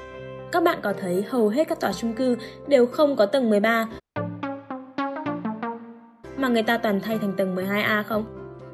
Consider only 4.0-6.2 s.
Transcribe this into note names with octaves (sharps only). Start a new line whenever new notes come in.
A2 F3 D4
C#4
C4
C#4
D#4
A#2 F3 D4
A3
A#3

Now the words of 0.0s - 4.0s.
Các bạn có thấy hầu hết các tòa chung cư đều không có tầng 13